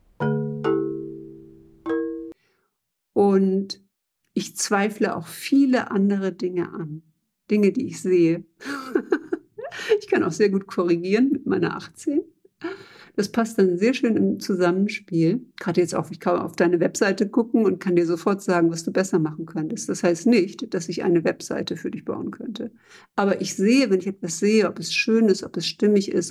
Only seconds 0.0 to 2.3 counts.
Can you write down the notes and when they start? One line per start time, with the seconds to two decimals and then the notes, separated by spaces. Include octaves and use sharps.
0.20 D3 A3 G#4
0.64 E4 G4 A4
1.86 E4 A#4